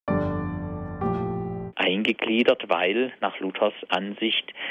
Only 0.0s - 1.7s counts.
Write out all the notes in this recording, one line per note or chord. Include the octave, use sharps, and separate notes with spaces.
G1 F2 D3 G3 D5
A#1 A2 F3 G4